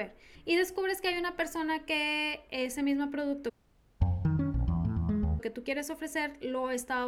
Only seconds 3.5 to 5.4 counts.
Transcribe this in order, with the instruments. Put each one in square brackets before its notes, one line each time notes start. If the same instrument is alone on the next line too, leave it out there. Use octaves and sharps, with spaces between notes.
[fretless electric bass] F2
D#3
C#4
A#1
E2
A2
E2
G#3
D#2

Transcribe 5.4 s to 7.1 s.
que tú quieres ofrecer lo está